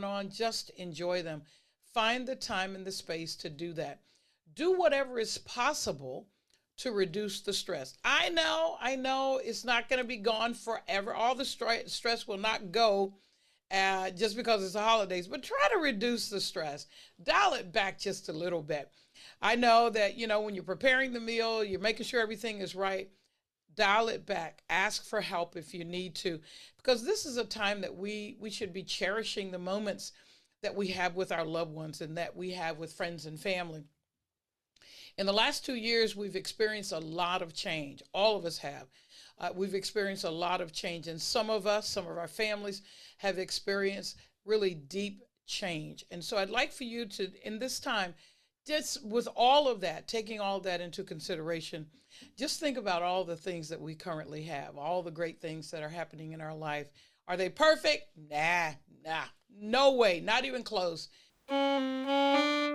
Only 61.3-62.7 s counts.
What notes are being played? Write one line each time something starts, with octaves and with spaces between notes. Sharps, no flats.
C#4
C4
C#4
D4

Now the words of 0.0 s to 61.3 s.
on, just enjoy them. Find the time and the space to do that. Do whatever is possible to reduce the stress. I know, I know it's not going to be gone forever. All the stress will not go uh, just because it's the holidays, but try to reduce the stress. Dial it back just a little bit. I know that, you know, when you're preparing the meal, you're making sure everything is right. Dial it back. Ask for help if you need to, because this is a time that we we should be cherishing the moments that we have with our loved ones and that we have with friends and family. In the last two years, we've experienced a lot of change. All of us have. Uh, we've experienced a lot of change, and some of us, some of our families, have experienced really deep change. And so I'd like for you to, in this time, just with all of that, taking all that into consideration, just think about all the things that we currently have, all the great things that are happening in our life. Are they perfect? Nah, nah, no way, not even close.